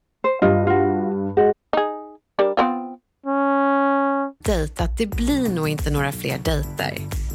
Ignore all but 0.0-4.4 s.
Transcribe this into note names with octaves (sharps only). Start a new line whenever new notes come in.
C5
G2 F4 D#5
F4 F#4
G#3 F#4
D#4 G#4
G3 D4 A#4
B3 C4 F4
C#4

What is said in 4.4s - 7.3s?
dejt att det blir nog inte några fler dejter?